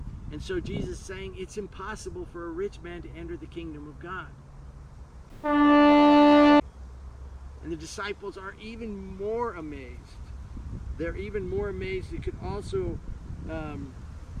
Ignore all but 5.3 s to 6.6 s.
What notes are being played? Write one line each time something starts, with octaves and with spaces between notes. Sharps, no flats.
D4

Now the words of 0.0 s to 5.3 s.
And so Jesus saying it's impossible for a rich man to enter the kingdom of God.